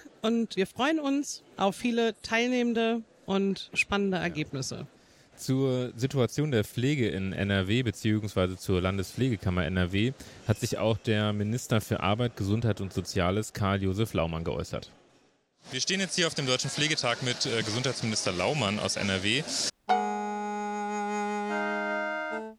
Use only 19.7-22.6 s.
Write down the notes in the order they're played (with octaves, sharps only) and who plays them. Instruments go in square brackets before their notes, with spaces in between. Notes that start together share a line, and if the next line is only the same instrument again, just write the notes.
[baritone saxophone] G#3 [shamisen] A#3 F#5
[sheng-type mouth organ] D#4 F5
[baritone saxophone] A3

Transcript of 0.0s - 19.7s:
und wir freuen uns auf viele Teilnehmende und spannende Ergebnisse. Zur Situation der Pflege in NRW beziehungsweise zur Landespflegekammer NRW hat sich auch der Minister für Arbeit, Gesundheit und Soziales Karl-Josef Laumann geäußert. Wir stehen jetzt hier auf dem Deutschen Pflegetag mit äh, Gesundheitsminister Laumann aus NRW.